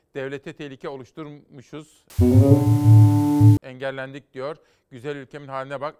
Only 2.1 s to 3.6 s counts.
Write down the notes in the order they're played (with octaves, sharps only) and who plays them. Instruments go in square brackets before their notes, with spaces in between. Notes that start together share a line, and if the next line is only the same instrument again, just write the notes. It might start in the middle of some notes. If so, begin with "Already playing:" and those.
[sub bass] F#2 [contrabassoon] B2
[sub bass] G#2 [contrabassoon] C3
[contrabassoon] C#3
[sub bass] B2 [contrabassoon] D3
[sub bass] A#2
A2
A2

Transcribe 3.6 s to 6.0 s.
Engellendik diyor. Güzel ülkemin haline bak.